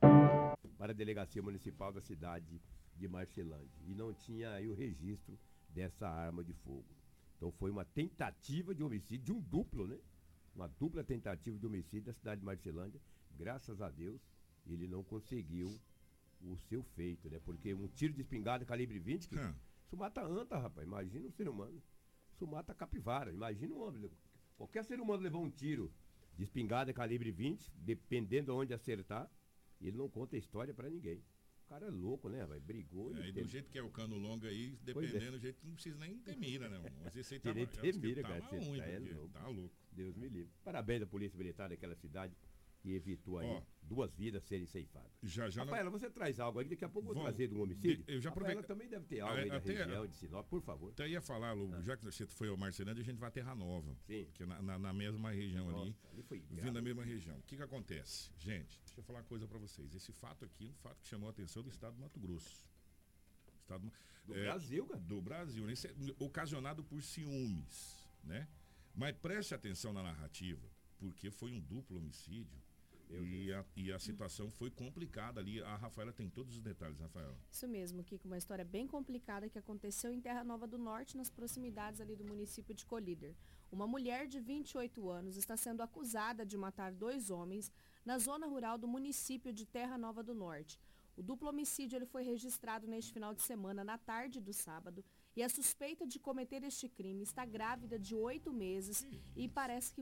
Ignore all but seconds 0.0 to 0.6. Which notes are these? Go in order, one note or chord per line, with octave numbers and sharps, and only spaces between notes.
D3 D4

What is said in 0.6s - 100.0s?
para a delegacia municipal da cidade de Marcelândia. E não tinha aí o registro dessa arma de fogo. Então foi uma tentativa de homicídio, de um duplo, né? Uma dupla tentativa de homicídio da cidade de Marcelândia. Graças a Deus, ele não conseguiu o seu feito, né? Porque um tiro de espingarda calibre 20, que isso mata anta, rapaz. Imagina um ser humano. Isso mata capivara. Imagina um homem. Qualquer ser humano levar um tiro de espingarda calibre 20, dependendo de onde acertar, ele não conta a história pra ninguém. O cara é louco, né, vai Brigou. É, e do teve- jeito que é o cano longo aí, é. dependendo do jeito, não precisa nem ter mira, né? Mas esse aí eu acho ter mira, cara. Você ruim, tá é tá louco. Deus me livre. Parabéns à Polícia Militar daquela cidade que evitou aí Ó. duas vidas serem ceifadas. Já, já. Rafaela, você traz algo aí, daqui a pouco eu vou trazer de um homicídio. Eu já Rafaela aproveito- também deve ter algo aí da Até- região de Sinop, por favor. Até ia falar, Lu, já que você foi ao Marcelândia, a gente vai a Terra Nova. Sim. Que é na, na, na mesma região ali. Nossa, ali foi Vindo da mesma região. O que que acontece? Gente, deixa eu falar uma coisa pra vocês. Esse fato aqui é um fato que chamou a atenção do estado do Mato Grosso. Estado Do Brasil, cara. Do Brasil, né? Isso é ocasionado por ciúmes, né? Mas preste atenção na narrativa, porque foi um duplo homicídio. E a, e a situação foi complicada ali. A Rafaela tem todos os detalhes, Rafaela. Isso mesmo, Kiko, uma história bem complicada que aconteceu em Terra Nova do Norte, nas proximidades ali do município de Colíder. Uma mulher de 28 anos está sendo acusada de matar dois homens na zona rural do município de Terra Nova do Norte. O duplo homicídio ele foi registrado neste final de semana, na tarde do sábado, e a suspeita de cometer este crime está grávida de oito meses e parece que